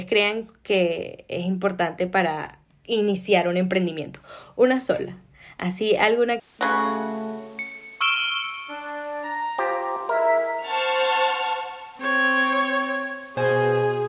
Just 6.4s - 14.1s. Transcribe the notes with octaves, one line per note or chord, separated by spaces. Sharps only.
C#3 A3 F#4
C#7
C#6 E6 F6 D7 E7 G7
D4
A#5
F4 G4 C5
G#3 E4 A#4 E5
C5 F#5 A5 C#6 F6
C4 C#5
B2 G#4 C5 G#5